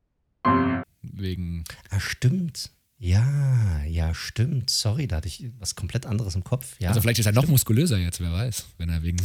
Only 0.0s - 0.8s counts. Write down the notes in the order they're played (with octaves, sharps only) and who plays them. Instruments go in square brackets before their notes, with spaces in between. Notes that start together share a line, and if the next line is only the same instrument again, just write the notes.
[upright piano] G1 F2 C3 C6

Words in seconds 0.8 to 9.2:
Wegen. Ah, stimmt. Ja, ja, stimmt. Sorry, da hatte ich was komplett anderes im Kopf. Ja, also vielleicht ist er noch muskulöser jetzt, wer weiß, wenn er wegen.